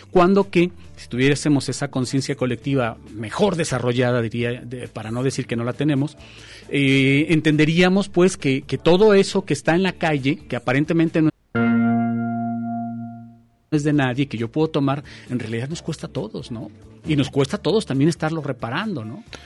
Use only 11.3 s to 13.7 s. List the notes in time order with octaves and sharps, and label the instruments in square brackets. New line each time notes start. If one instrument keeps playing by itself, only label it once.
[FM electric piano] A#2 F5